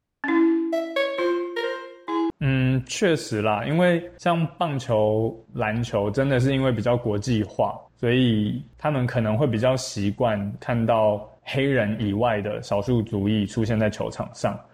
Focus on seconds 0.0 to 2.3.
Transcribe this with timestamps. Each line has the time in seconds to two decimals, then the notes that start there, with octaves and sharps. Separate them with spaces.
0.24 C#4
0.28 E4
0.73 E5
0.96 C#5
1.18 F4 C5
1.57 A#4
1.63 C5
2.08 E4 G#4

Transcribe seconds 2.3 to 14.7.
嗯。确实啦，因为像棒球、篮球，真的是因为比较国际化，所以他们可能会比较习惯看到黑人以外的少数族裔出现在球场上。